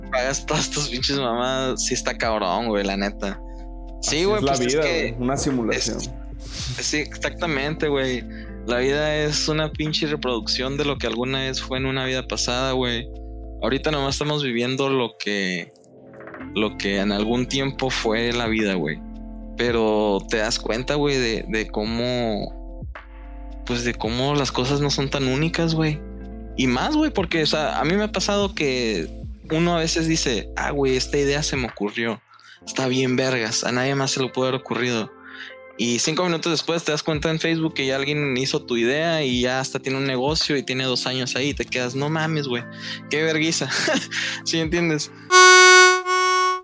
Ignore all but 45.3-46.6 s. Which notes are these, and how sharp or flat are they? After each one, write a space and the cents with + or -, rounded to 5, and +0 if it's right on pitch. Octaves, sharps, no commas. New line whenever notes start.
F#4 -10
F#4 -5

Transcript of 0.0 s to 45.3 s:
pagas todas tus pinches mamadas. Sí está cabrón, güey, la neta. Sí, güey. Es la pues vida, es una simulación. sí, exactamente, güey. La vida es una pinche reproducción de lo que alguna vez fue en una vida pasada, güey. Ahorita nomás estamos viviendo lo que lo que en algún tiempo fue la vida, güey. Pero te das cuenta, güey, de, de cómo pues de cómo las cosas no son tan únicas, güey. Y más, güey, porque o sea, a mí me ha pasado que uno a veces dice, "Ah, güey, esta idea se me ocurrió." está bien vergas, a nadie más se lo puede haber ocurrido. Y cinco minutos después te das cuenta en Facebook que ya alguien hizo tu idea y ya hasta tiene un negocio y tiene dos años ahí. Y te quedas, no mames, güey, qué verguiza. ¿Sí entiendes?